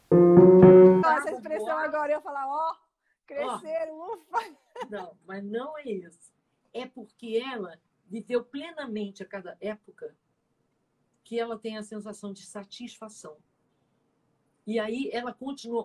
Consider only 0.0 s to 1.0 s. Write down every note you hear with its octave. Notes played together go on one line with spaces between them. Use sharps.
F3
F#3
F#3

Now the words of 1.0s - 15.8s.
ó, essa expressão agora, eu ia falar, ó, cresceram, ó, ufa. Não, mas não é isso. É porque ela viveu plenamente a cada época que ela tem a sensação de satisfação. E aí ela continua,